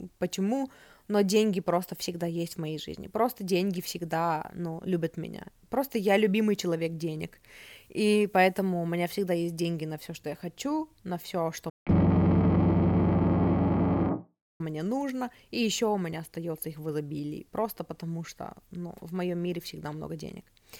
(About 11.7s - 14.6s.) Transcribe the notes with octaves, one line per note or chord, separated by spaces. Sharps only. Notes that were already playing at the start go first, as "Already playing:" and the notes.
A#1 F#2 E3 G#3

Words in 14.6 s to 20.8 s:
мне нужно, и еще у меня остается их в изобилии. Просто потому что, ну, в моем мире всегда много денег.